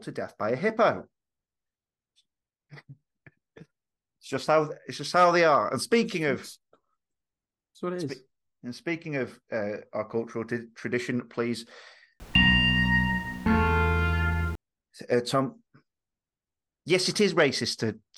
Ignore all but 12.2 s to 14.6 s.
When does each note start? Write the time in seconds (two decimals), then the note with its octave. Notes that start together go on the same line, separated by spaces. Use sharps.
12.35 B1 A#5 F7
13.46 E2 A3 F4